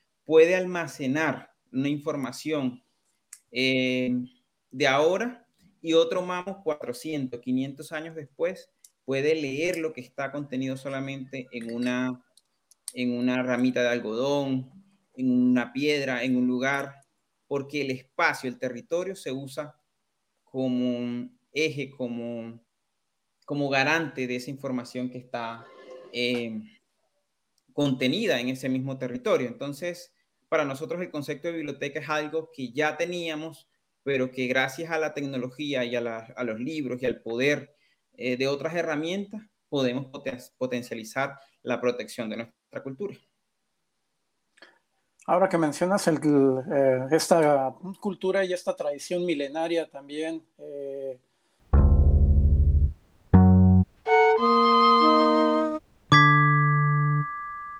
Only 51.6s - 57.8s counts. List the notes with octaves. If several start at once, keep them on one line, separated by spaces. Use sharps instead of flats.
E1 C#2
F#2 F#3
A4 F#5 A#5
A#3 C6 D#6
D#4
D3 D6 G#6 B6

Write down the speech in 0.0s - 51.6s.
puede almacenar una información eh, de ahora y otro mamo 400, 500 años después puede leer lo que está contenido solamente en una, en una ramita de algodón, en una piedra, en un lugar, porque el espacio, el territorio se usa como eje, como, como garante de esa información que está eh, contenida en ese mismo territorio. Entonces, para nosotros el concepto de biblioteca es algo que ya teníamos, pero que gracias a la tecnología y a, los libros y al poder eh, de otras herramientas podemos potencializar la protección de nuestra cultura. Ahora que mencionas eh, esta cultura y esta tradición milenaria también, eh,